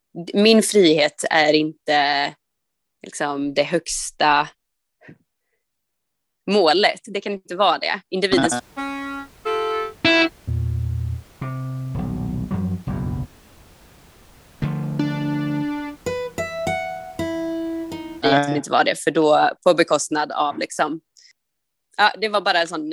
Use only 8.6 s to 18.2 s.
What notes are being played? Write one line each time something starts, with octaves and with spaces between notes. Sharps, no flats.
C#4
F4 G4 A4
D#3 F3 E4 F#4
E2 A#2
C3
D#1 B1
F#2 F3 F#3
F#1 B1 E2 G2
D3 F3 A3
D4
B4
E5
F#5
E4
D#4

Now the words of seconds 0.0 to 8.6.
Min frihet är inte liksom, det högsta målet. Det kan inte vara det. Individens Nej.